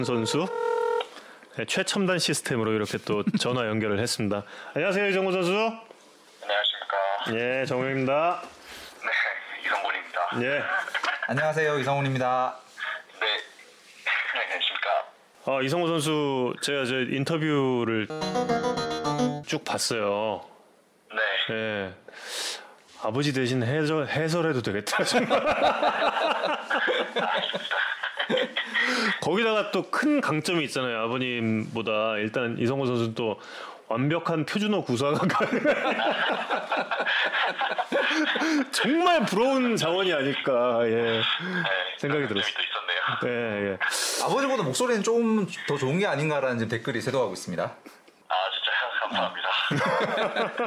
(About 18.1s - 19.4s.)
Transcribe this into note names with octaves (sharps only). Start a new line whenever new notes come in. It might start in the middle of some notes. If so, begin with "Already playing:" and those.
Already playing: D#3
F#3 D#4
B3
D#2 A#3
B3
D#2 D#4
D#4
D3 D4
B3